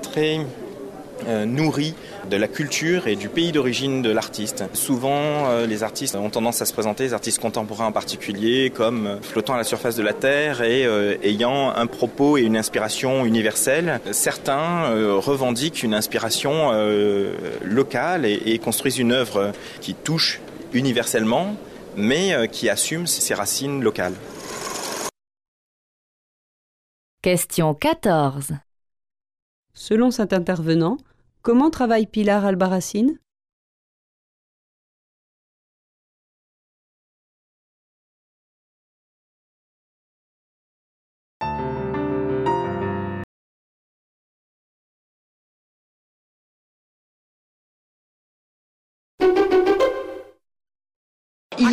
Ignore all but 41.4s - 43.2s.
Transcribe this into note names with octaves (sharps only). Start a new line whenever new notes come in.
D2 A5
C3
G3
D4
C3
C3
F3 A#5
G2
G2